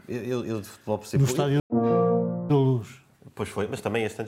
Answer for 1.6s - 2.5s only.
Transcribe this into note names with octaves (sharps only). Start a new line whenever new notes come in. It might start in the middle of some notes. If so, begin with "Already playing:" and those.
A#2 A#3
F3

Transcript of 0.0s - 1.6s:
eu, eu de futebol percebo. No Estádio